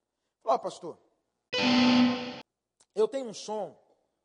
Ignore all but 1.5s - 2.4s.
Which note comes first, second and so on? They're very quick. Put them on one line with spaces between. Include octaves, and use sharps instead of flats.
B4 D4 B3 C5